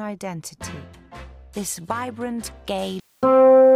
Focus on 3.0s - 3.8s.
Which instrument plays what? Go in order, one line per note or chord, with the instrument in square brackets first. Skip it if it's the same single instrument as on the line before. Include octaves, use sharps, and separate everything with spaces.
[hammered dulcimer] C4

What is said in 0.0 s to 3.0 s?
identity, this vibrant gay